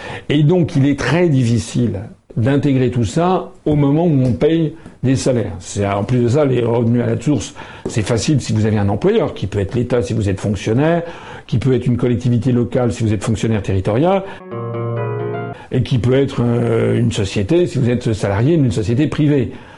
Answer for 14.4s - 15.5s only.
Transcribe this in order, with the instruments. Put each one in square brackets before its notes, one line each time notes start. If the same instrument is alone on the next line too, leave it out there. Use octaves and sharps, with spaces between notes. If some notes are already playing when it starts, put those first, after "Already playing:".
Already playing: [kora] F#3 C#5
A#2
A#2
C#3 B4
F3
F5